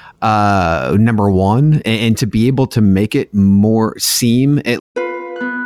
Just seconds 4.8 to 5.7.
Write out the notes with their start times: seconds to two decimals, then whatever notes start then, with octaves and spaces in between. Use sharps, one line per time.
4.96 F4 B4
5.36 B3 F#6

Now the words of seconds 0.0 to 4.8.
uh, number one, and, and, to be able to make it more seem at